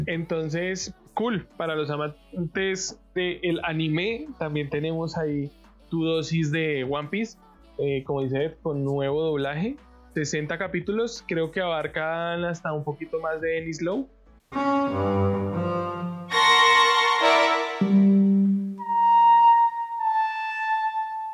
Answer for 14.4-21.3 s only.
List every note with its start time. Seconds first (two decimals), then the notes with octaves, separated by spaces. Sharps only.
14.53 C#4
14.91 G2
15.53 F3
16.32 A#4 F#5 A5 C6 C#6 A#6
17.20 E4 A#4 D5 E5 F#5
17.81 G3
18.80 A#5
20.00 A5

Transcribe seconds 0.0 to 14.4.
Entonces, cool. Para los amantes del anime, también tenemos ahí tu dosis de One Piece. Eh, como dice, con nuevo doblaje 60 capítulos, creo que abarcan hasta un poquito más de Ennis Low.